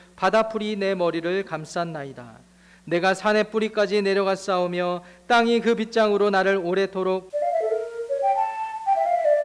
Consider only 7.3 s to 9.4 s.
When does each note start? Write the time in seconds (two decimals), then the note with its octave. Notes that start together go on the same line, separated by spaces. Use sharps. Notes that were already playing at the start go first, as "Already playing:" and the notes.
7.33 D5
7.42 F5
7.53 E5
7.62 A4
7.71 A#4
8.09 C#5
8.22 G5
8.36 A5
8.86 G5
8.96 E5
9.06 F5
9.15 E5
9.25 D5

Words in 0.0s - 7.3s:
바다풀이 내 머리를 감쌌나이다. 내가 산의 뿌리까지 내려가 싸우며 땅이 그 빗장으로 나를 오래도록